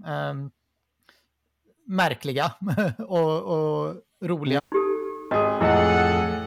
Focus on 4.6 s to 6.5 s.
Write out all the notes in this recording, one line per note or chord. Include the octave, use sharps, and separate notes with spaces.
D#4 G4 A4
G#1 G#4 D#5
F2 A2 E3 E4 G#4 A4 D#5 F#5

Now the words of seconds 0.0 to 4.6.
Um, märkliga och, och roliga.